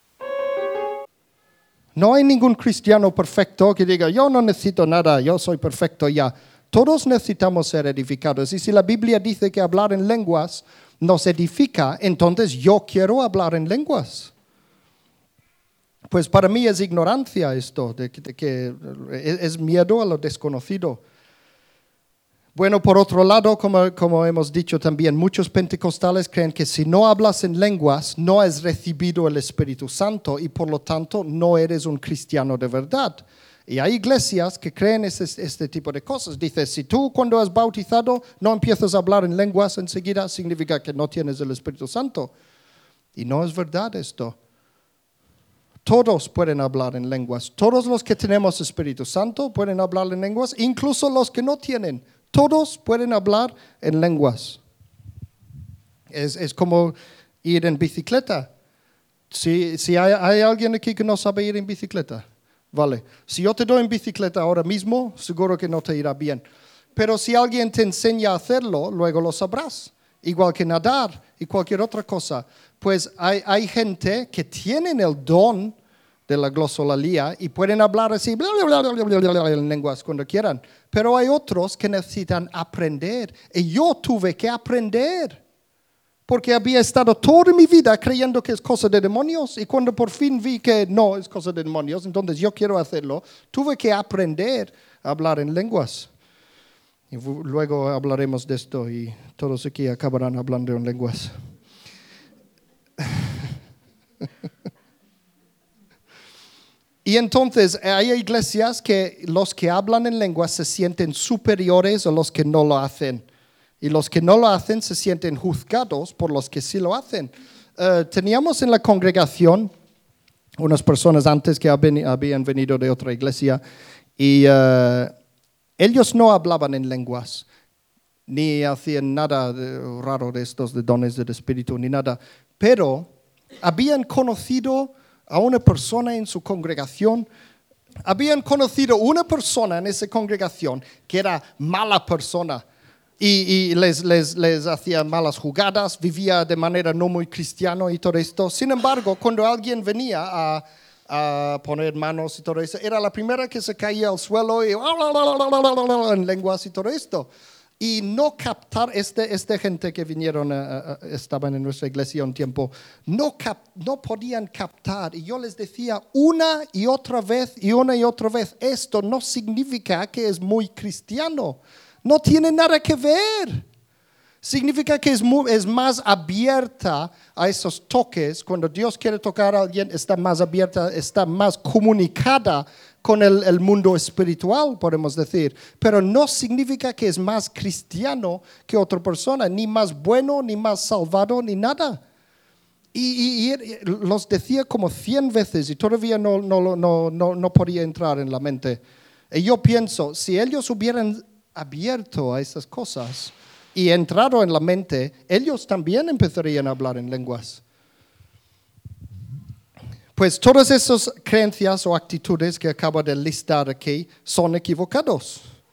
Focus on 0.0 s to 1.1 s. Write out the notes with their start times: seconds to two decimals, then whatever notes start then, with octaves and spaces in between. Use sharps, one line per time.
0.21 C5 C#5
0.39 C5
0.57 G4
0.75 G#4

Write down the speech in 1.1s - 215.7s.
No hay ningún cristiano perfecto que diga, yo no necesito nada, yo soy perfecto ya. Todos necesitamos ser edificados. Y si la Biblia dice que hablar en lenguas nos edifica, entonces yo quiero hablar en lenguas. Pues para mí es ignorancia esto, que, es miedo a lo desconocido. Bueno, por otro lado, como, hemos dicho también, muchos pentecostales creen que si no hablas en lenguas, no has recibido el Espíritu Santo y por lo tanto no eres un cristiano de verdad. Y hay iglesias que creen este, este tipo de cosas. Dice, si tú cuando has bautizado no empiezas a hablar en lenguas enseguida, significa que no tienes el Espíritu Santo. Y no es verdad esto. Todos pueden hablar en lenguas. Todos los que tenemos Espíritu Santo pueden hablar en lenguas, incluso los que no tienen. Todos pueden hablar en lenguas. Es, como ir en bicicleta. Si, si hay, hay, alguien aquí que no sabe ir en bicicleta, vale. Si yo te doy en bicicleta ahora mismo, seguro que no te irá bien. Pero si alguien te enseña a hacerlo, luego lo sabrás. igual que nadar y cualquier otra cosa. Pues hay, hay gente que tienen el don de la glosolalía y pueden hablar así bla, bla, bla, en lenguas cuando quieran. Pero hay otros que necesitan aprender. Y yo tuve que aprender. Porque había estado toda mi vida creyendo que es cosa de demonios. Y cuando por fin vi que no es cosa de demonios, entonces yo quiero hacerlo, tuve que aprender a hablar en lenguas. Y luego hablaremos de esto y todos aquí acabarán hablando en lenguas. Y entonces hay iglesias que los que hablan en lenguas se sienten superiores a los que no lo hacen. Y los que no lo hacen se sienten juzgados por los que sí lo hacen. Eh, teníamos en la congregación unas personas antes que habían venido de otra iglesia y eh, ellos no hablaban en lenguas ni hacían nada de- raro de estos de dones del espíritu ni nada, pero habían conocido a una persona en su congregación, habían conocido una persona en esa congregación que era mala persona y, y les, les, les hacía malas jugadas, vivía de manera no muy cristiano y todo esto. Sin embargo, cuando alguien venía a, a poner manos y todo eso, era la primera que se caía al suelo y en lenguas y todo esto. Y no captar, este, esta gente que vinieron, a- a- estaban en nuestra iglesia un tiempo, no, cap- no podían captar. Y yo les decía una y otra vez y una y otra vez, esto no significa que es muy cristiano. No tiene nada que ver. Significa que es, mu- es más abierta a esos toques. Cuando Dios quiere tocar a alguien, está más abierta, está más comunicada con el, mundo espiritual, podemos decir. Pero no significa que es más cristiano que otra persona, ni más bueno, ni más salvado, ni nada. Y, y- y los decía como cien veces y todavía no, no, no, no, no podía entrar en la mente. Y yo pienso, si ellos hubieran abierto a esas cosas y entrado en la mente, ellos también empezarían a hablar en lenguas. Pues todas esas creencias o actitudes que acabo de listar aquí son equivocados.